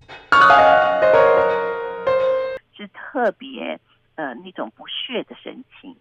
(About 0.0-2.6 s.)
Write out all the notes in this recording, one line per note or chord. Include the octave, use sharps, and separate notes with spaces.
C#6 F6
D#6 F#6
F5 G#5
D#5 F#5
C5 D#5
A#4 C#5
C5
A#4
C5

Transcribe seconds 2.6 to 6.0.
是特别呃那种不屑的神情。